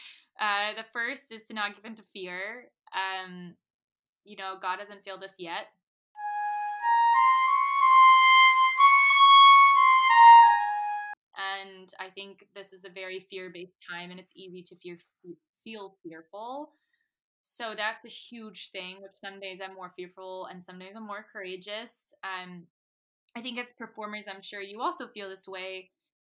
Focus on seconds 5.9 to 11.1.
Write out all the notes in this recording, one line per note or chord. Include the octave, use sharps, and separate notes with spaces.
G#5
A#5
C6
C#6
C6
C#6
C#6
C6
A#5
G#5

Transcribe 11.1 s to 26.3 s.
And I think this is a very fear based time, and it's easy to fear, feel fearful. So that's a huge thing, which some days I'm more fearful and some days I'm more courageous. Um, I think as performers, I'm sure you also feel this way.